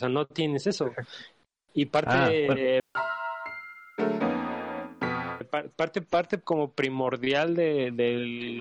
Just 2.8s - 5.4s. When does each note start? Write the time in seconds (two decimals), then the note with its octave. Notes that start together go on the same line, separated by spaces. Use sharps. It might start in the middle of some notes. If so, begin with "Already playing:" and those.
2.95 E5 A#5 C6 E6 F6
3.46 C7
3.98 D3 F#3 G#3 A3 A#4
4.20 F2 A#3 B3 C#4 D#4
5.01 F2 B2 B3 F6 B6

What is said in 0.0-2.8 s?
sea, no tienes eso. Y parte,